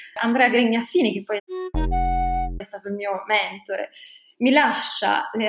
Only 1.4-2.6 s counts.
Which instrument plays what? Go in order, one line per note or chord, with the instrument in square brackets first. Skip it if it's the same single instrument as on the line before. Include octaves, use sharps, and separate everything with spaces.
[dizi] F#4
[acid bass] F1 [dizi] D#4
[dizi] F#5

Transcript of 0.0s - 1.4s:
Andrea Grignaffini, che poi